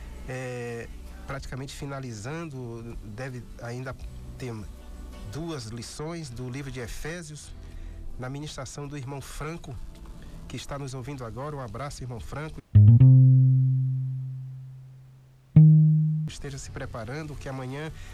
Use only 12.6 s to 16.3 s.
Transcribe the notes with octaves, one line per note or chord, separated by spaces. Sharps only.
G#2
A#2
C3
D#3